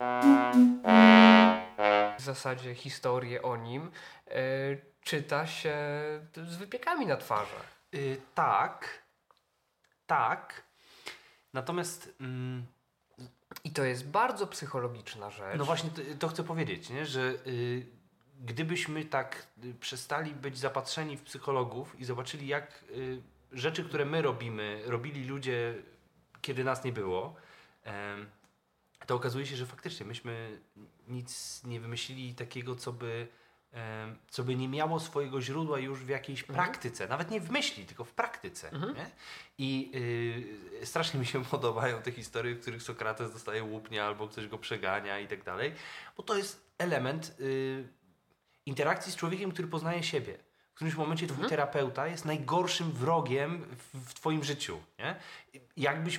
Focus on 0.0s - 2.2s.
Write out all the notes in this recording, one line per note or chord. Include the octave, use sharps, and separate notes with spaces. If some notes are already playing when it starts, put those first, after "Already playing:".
Already playing: B2
C#4
B3
F#2 A3
G#2